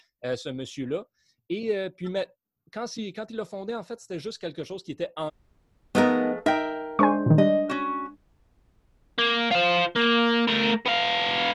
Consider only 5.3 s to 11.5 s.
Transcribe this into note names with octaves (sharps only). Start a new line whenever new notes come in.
F3 G#3 A3 B3 D#4 A#4
D#4 A#4 E5 G5
G#3 D4 C5 G#5 C#6
A#2 D#3
G3 D4 D#5
C#4 F#4
A#3
F4 C5
A#3
A3 A#4
B3 F5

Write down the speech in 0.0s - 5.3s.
ce monsieur-là. Et puis, quand, il, quand il l'a fondé, en fait, c'était juste quelque chose qui était en